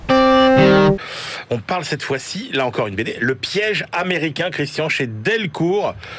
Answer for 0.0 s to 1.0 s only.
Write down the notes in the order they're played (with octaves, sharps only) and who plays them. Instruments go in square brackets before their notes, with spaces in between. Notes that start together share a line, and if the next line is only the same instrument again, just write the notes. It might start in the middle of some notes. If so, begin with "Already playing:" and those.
[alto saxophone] C4 [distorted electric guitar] D5
[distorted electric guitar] D#3 [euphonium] G3